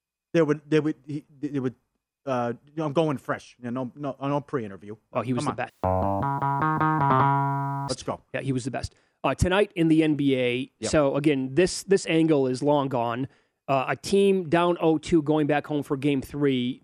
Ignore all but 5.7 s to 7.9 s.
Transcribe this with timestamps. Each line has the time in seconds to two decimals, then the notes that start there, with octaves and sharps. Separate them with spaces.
5.84 F#2
6.02 G2
6.23 C#3
6.42 C#3
6.62 D#3
6.81 D#3
7.01 C#3
7.10 C3
7.20 C#3